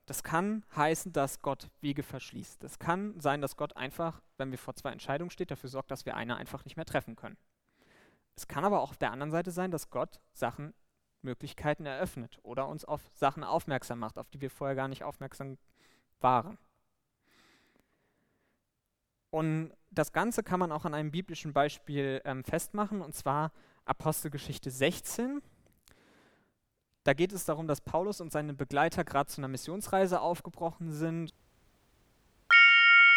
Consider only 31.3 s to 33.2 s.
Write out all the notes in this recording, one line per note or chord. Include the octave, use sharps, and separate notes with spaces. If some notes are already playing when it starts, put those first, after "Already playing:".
F6 A#6 C#7 F7